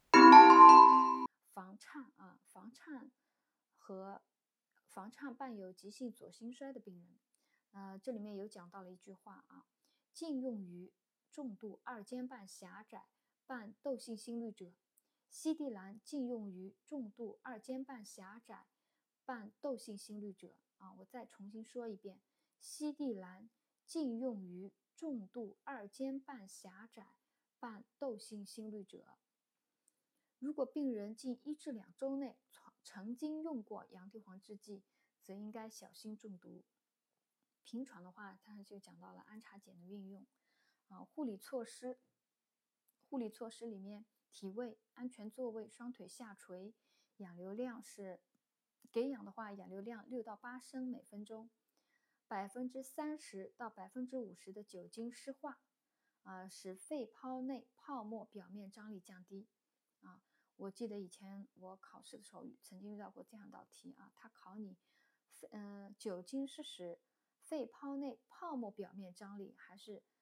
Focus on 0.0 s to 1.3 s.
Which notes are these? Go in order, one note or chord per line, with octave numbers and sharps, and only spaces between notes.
C4 E4 G4 B5
A5
C6
B5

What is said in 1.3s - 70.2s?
房颤啊，房颤和房颤伴有急性左心衰的病人。呃，这里面有讲到了一句话啊。禁用于重度二尖瓣狭窄伴窦性心律者，西地兰禁用于重度二尖瓣狭窄伴窦性心律者。啊，我再重新说一遍，西地兰禁用于重度二尖瓣狭窄伴窦性心律者。如果病人近一至两周内曾曾经用过羊蹄黄制剂，则应该小心中毒。平喘的话，它就讲到了安茶碱的运用，啊，护理措施，护理措施里面，体位安全坐位，双腿下垂，氧流量是给氧的话，氧流量六到八升每分钟，百分之三十到百分之五十的酒精湿化，啊，使肺泡内泡沫表面张力降低，啊，我记得以前我考试的时候曾经遇到过这样一道题啊，它考你，嗯，酒精是使肺泡内泡沫表面张力还是